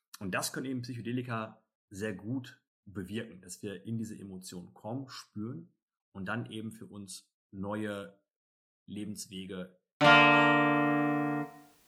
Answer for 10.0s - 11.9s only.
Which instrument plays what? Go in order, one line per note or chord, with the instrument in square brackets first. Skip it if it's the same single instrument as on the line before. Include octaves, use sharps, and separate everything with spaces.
[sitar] D3 A#3